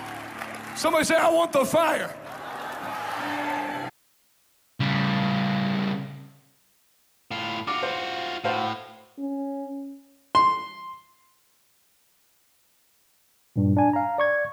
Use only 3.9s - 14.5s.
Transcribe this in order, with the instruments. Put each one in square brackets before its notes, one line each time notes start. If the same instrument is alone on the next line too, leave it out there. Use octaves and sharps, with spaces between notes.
[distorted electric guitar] C#3 G3
A2 F4
[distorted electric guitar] F4 F#4 [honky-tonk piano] D6
[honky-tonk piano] C5
[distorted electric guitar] A2 [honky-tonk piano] F#4 C5 F5
[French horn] C#4
[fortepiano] C6
[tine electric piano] G2 A#2
D4 G#5
F5 A#5
D5 C#6 G#6